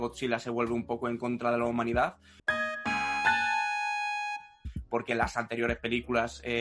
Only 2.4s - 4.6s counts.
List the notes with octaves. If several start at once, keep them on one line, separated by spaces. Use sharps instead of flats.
D#5 G#6
C#2 G#5
A5 F#6 A6